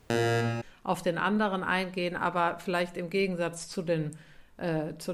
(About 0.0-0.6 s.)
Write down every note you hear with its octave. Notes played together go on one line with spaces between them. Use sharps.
A#2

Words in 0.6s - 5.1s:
auf den anderen eingehen, aber vielleicht im Gegensatz zu den äh, zu